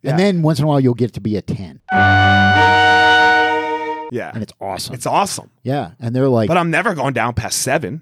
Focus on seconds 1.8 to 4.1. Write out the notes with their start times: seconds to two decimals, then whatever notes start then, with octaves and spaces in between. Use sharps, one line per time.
1.91 G2 G3 F#5
2.52 D#4 A#4